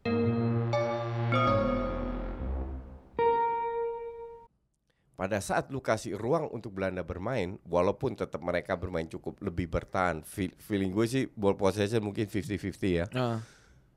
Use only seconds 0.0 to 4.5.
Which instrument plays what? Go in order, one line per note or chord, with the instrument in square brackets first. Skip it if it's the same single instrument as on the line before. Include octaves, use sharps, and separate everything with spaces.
[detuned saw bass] G#2 [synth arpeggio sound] A#3 [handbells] A#4
[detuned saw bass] A#2
[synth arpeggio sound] D5 [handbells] G#5
[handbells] B3 C5 D#6
[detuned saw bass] F1 [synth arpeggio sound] G#2 C#5
[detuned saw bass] C2
[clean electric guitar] A#4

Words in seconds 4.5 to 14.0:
Pada saat lu kasih ruang untuk Belanda bermain, walaupun tetap mereka bermain cukup lebih bertahan, feel- feeling gue sih ball possession mungkin 50-50 ya. Ah.